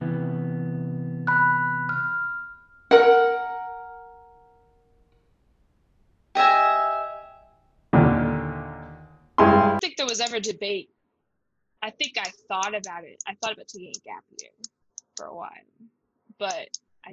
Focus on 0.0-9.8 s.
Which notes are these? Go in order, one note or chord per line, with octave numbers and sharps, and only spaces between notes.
C3 E3 B3
B5 F#6
F6
A#4 F#5
G4 D#5 E5 G#5
D#2 A#2 D3
G2 G#3 E4 G#5 C6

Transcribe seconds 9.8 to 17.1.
think there was ever debate. I think I thought about it. I thought about taking a gap year for a while, but I